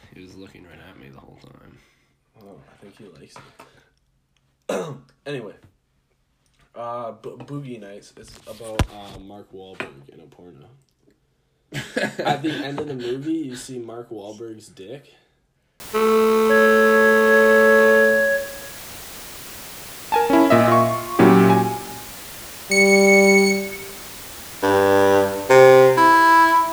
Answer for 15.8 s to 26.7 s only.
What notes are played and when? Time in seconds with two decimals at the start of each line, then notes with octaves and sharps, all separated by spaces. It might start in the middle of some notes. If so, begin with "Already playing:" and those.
15.94 A3
16.49 C#5
20.12 A#4 G#5 A5
20.30 C#4 E4
20.50 A#2 D#5 E5
20.68 F4 C#6
21.19 A#2 F#3 C#4 E4 G4
21.50 G#5
22.71 G3 C#7
24.63 G2
25.50 C3
25.97 E4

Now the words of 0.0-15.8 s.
He was looking right at me the whole time. Oh, I think he likes it. anyway, uh, Bo- Boogie Nights is about uh, Mark Wahlberg in a porno. At the end of the movie, you see Mark Wahlberg's dick.